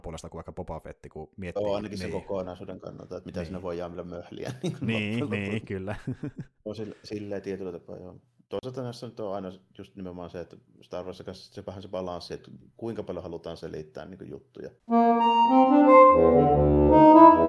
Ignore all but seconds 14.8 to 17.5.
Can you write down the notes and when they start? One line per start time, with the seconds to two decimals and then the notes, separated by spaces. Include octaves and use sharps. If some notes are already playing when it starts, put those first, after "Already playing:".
14.90 A#3
15.20 A#5
15.49 C4
15.70 D4
15.87 C5
16.11 E2
16.34 D3
16.49 D2
16.90 D#4
17.15 E4
17.32 E2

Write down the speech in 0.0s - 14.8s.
puolesta kuin vaikka Boba Fett, kun miettii. Joo, ainakin niin. sen kokonaisuuden kannalta, että mitä niin. siinä voi jaamilla möhliä. Niin, niin, niin kyllä. on sille, silleen tietyllä tapaa, joo. Toisaalta näissä nyt on aina just nimenomaan se, että Star Wars kanssa se vähän se balanssi, että kuinka paljon halutaan selittää niin juttuja.